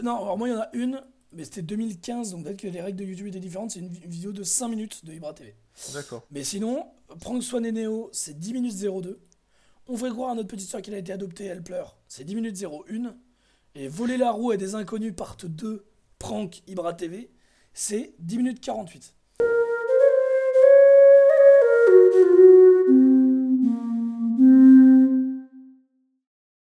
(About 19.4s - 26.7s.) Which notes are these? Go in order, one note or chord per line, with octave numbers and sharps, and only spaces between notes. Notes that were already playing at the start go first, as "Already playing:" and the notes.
Already playing: A#4
C5
C#5
C5
C5
C#5
D#5
C#5
A#4
F#4
F#4
F4
F#4
C4
A#3
C4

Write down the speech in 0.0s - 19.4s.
Non, alors moi, il y en a une, mais c'était 2015, donc peut-être que les règles de YouTube étaient différentes. C'est une, vi- une vidéo de 5 minutes de Ibra TV. D'accord. Mais sinon, Prank Swan et Neo, c'est 10 minutes 02. On ferait croire à notre petite soeur qu'elle a été adoptée, elle pleure. C'est 10 minutes 01. Et Voler la roue à des inconnus part 2, Prank Ibra TV, c'est 10 minutes 48.